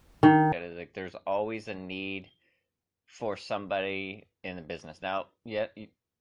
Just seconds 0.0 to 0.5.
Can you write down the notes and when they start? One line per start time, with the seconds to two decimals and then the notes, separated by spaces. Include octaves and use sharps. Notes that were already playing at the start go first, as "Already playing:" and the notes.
0.23 D#3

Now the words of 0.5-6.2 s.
at it like there's always a need for somebody in the business. Now, yeah, you,